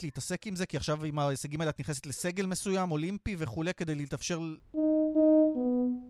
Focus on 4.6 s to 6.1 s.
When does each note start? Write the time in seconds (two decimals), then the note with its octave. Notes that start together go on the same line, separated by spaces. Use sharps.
4.76 D#4
5.16 D#4
5.56 B3